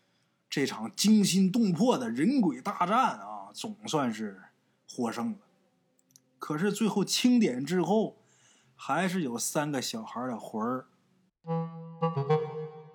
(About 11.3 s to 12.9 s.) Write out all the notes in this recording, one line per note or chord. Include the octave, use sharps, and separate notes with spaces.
E3
E3
C#3
D#3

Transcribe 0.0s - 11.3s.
这场惊心动魄的人鬼大战啊，总算是获胜了。可是最后清点之后，还是有三个小孩的魂儿